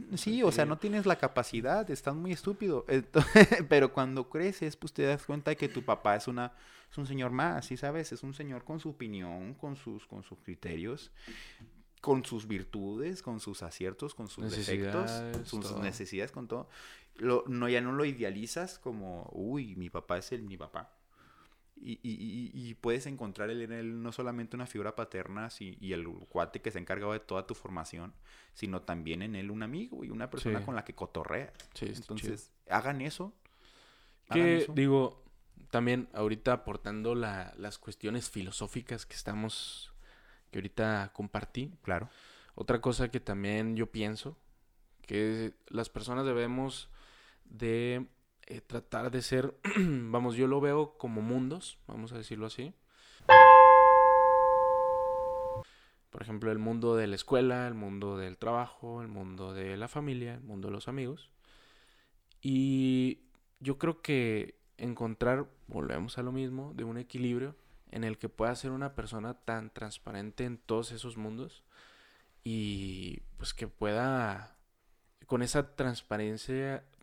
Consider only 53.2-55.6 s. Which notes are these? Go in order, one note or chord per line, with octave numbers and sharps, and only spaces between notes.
C5 A5 C6 G#6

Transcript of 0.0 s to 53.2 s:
Sí, o sea, no tienes la capacidad, estás muy estúpido. Pero cuando creces, pues te das cuenta de que tu papá es una es un señor más, ¿sí sabes? Es un señor con su opinión, con sus con sus criterios, con sus virtudes, con sus aciertos, con sus defectos, con sus todo. necesidades, con todo. Lo, no ya no lo idealizas como, uy, mi papá es el mi papá. Y, y- y- puedes encontrar en él no solamente una figura paterna si- y el cuate que se ha encargado de toda tu formación, sino también en él un amigo y una persona Sí. con la que cotorreas. Sí, Entonces, hagan eso. Que digo, también ahorita aportando la- las cuestiones filosóficas que estamos, que ahorita compartí. Claro. Otra cosa que también yo pienso, que las personas debemos de eh, tratar de ser, vamos, yo lo veo como mundos, vamos a decirlo así.